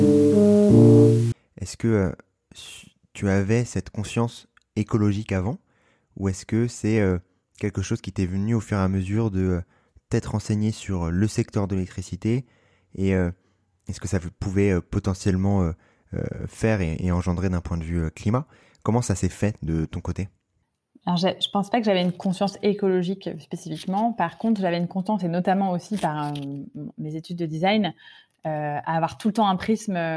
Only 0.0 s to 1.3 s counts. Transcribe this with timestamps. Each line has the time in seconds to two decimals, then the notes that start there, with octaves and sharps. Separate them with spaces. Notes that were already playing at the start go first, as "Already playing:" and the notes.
Already playing: G#2 D3
0.32 G#3
0.70 A#2 D3